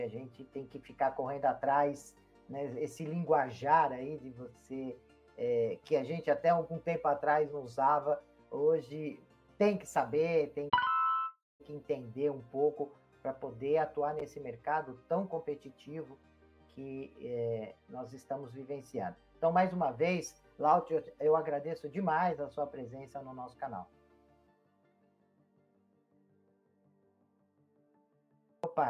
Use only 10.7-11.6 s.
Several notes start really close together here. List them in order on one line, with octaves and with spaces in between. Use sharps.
B5 F#6 C6 E6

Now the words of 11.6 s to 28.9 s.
que entender um pouco para poder atuar nesse mercado tão competitivo que é, nós estamos vivenciando. Então, mais uma vez, Lautio, eu agradeço demais a sua presença no nosso canal. Opa,